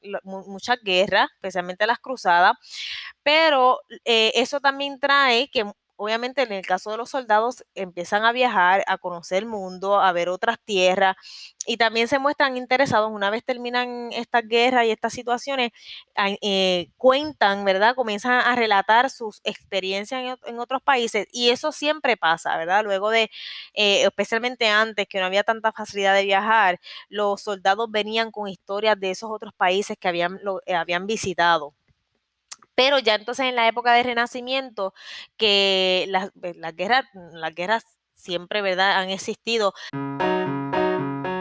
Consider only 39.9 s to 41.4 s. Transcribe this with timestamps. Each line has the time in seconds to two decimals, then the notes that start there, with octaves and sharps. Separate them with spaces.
39.93 C#3
40.20 F#3 D#4 F#4
40.46 C#3
40.73 F#3 D#4 F#4
40.98 C#3
41.24 F#3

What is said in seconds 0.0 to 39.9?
muchas guerras, especialmente las cruzadas, pero eh, eso también trae que obviamente en el caso de los soldados empiezan a viajar, a conocer el mundo, a ver otras tierras y también se muestran interesados una vez terminan estas guerras y estas situaciones, eh, cuentan, ¿verdad? Comienzan a relatar sus experiencias en, otros países y eso siempre pasa, ¿verdad? Luego de, eh, especialmente antes que no había tanta facilidad de viajar, los soldados venían con historias de esos otros países que habían, eh, habían visitado. Pero ya entonces en la época del Renacimiento, que las, pues, las guerras, siempre, ¿verdad? Han existido,